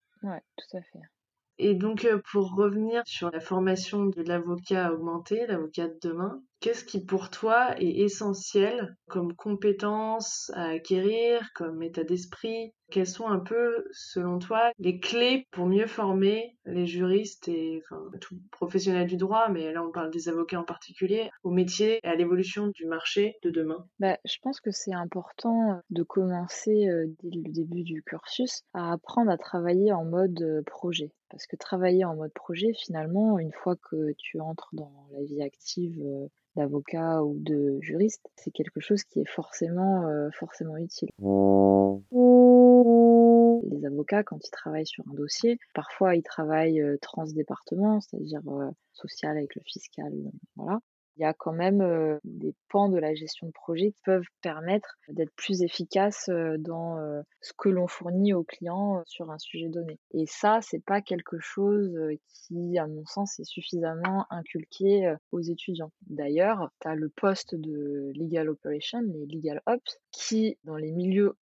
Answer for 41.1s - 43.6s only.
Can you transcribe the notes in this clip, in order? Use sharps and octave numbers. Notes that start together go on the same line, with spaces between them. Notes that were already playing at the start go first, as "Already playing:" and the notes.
G2
B3
A#3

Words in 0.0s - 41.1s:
Ouais, tout à fait. Et donc, pour revenir sur la formation de l'avocat augmenté, l'avocat de demain, Qu'est-ce qui pour toi est essentiel comme compétence à acquérir, comme état d'esprit? Quelles sont un peu, selon toi, les clés pour mieux former les juristes et enfin, tout professionnel du droit, mais là on parle des avocats en particulier, au métier et à l'évolution du marché de demain. Bah, Je pense que c'est important de commencer euh, dès le début du cursus à apprendre à travailler en mode euh, projet. Parce que travailler en mode projet, finalement, une fois que tu entres dans la vie active euh, d'avocat ou de juriste, c'est quelque chose qui est forcément euh, forcément utile.